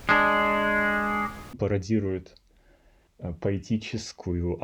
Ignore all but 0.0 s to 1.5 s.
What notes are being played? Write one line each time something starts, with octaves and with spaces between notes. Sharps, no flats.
G#3 D4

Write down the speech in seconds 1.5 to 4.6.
пародирует э, поэтическую